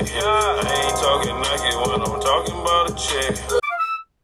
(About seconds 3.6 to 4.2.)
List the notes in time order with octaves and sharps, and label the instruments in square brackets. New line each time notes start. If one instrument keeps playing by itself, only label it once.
[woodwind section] D6
F5
E6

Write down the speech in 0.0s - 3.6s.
Yeah. I ain't talking Nike when I'm talking about a check.